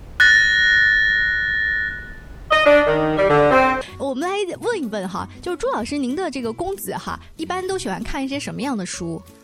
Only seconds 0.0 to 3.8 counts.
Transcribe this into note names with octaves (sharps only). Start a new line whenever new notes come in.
F#6 A6 A#6
D#5
D4
D#3
G3
D3
C4